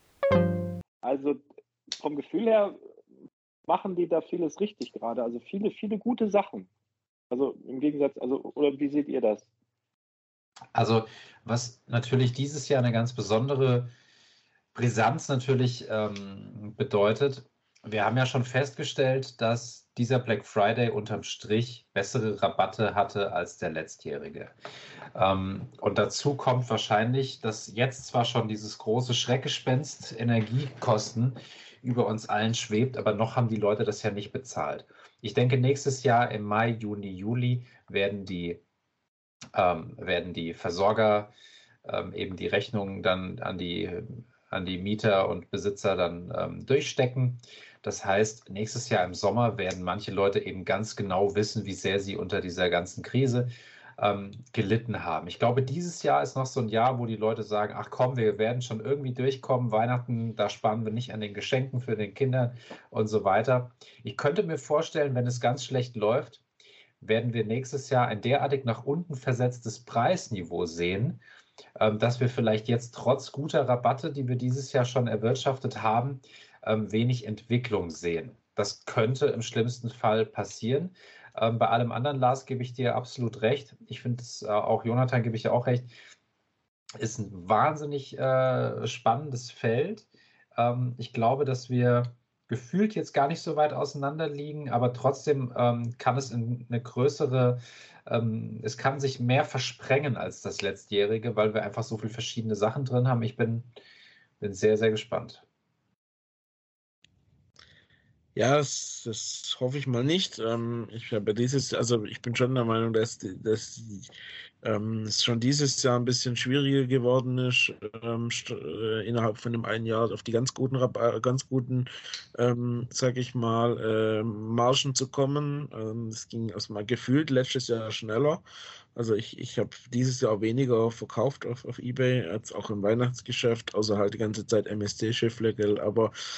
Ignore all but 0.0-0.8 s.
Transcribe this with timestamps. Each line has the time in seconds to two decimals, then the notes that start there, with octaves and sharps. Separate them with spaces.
0.23 C#5
0.31 G2 F3 C5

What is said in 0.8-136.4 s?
Also vom Gefühl her machen die da vieles richtig gerade. Also viele, viele gute Sachen. Also im Gegensatz, also, oder wie seht ihr das? Also, was natürlich dieses Jahr eine ganz besondere Brisanz natürlich ähm, bedeutet, wir haben ja schon festgestellt, dass dieser Black Friday unterm Strich bessere Rabatte hatte als der letztjährige. Ähm, und dazu kommt wahrscheinlich, dass jetzt zwar schon dieses große Schreckgespenst Energiekosten über uns allen schwebt, aber noch haben die Leute das ja nicht bezahlt. Ich denke, nächstes Jahr im Mai, Juni, Juli werden die, ähm, werden die Versorger ähm, eben die Rechnungen dann an die an die Mieter und Besitzer dann ähm, durchstecken. Das heißt, nächstes Jahr im Sommer werden manche Leute eben ganz genau wissen, wie sehr sie unter dieser ganzen Krise ähm, gelitten haben. Ich glaube, dieses Jahr ist noch so ein Jahr, wo die Leute sagen, ach komm, wir werden schon irgendwie durchkommen. Weihnachten, da sparen wir nicht an den Geschenken für den Kindern und so weiter. Ich könnte mir vorstellen, wenn es ganz schlecht läuft, werden wir nächstes Jahr ein derartig nach unten versetztes Preisniveau sehen, ähm, dass wir vielleicht jetzt trotz guter Rabatte, die wir dieses Jahr schon erwirtschaftet haben, wenig Entwicklung sehen. Das könnte im schlimmsten Fall passieren. Ähm, bei allem anderen, Lars, gebe ich dir absolut recht. Ich finde es äh, auch, Jonathan, gebe ich dir auch recht, ist ein wahnsinnig äh, spannendes Feld. ich glaube, dass wir gefühlt jetzt gar nicht so weit auseinander liegen, aber trotzdem ähm, kann es in eine größere, ähm, es kann sich mehr versprengen als das letztjährige, weil wir einfach so viele verschiedene Sachen drin haben. Ich bin, bin sehr, sehr gespannt. Ja, das, das hoffe ich mal nicht. Ähm, ich habe dieses, also ich bin schon der Meinung, dass, dass ähm, es schon dieses Jahr ein bisschen schwieriger geworden ist, ähm, äh, innerhalb von dem einen Jahr auf die ganz guten, äh, ganz guten, ähm, sag ich mal, äh, Margen zu kommen. Ähm, es ging also mal gefühlt letztes Jahr schneller. Also ich, ich habe dieses Jahr weniger verkauft auf, auf Ebay als auch im Weihnachtsgeschäft, außer halt die ganze Zeit MST-Schifflegel, aber